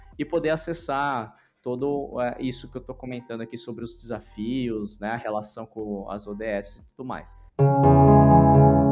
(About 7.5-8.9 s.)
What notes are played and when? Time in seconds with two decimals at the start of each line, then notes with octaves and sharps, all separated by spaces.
7.59 C#3
7.83 E2
8.07 G#3
8.30 E3
8.54 C#3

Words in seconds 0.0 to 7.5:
e poder acessar todo é, isso que eu estou comentando aqui sobre os desafios, né? A relação com as ODS e tudo mais.